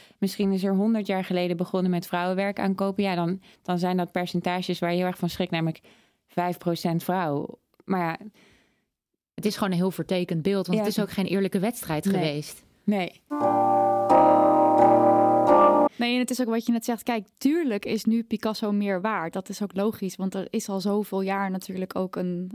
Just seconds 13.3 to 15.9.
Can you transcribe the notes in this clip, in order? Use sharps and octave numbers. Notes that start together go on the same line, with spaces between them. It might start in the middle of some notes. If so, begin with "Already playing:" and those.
Already playing: D4 F4
A#2 G3
A#2 G3 C4 D#4
A#2 G3
A#2 F3 G#3 A#3 D4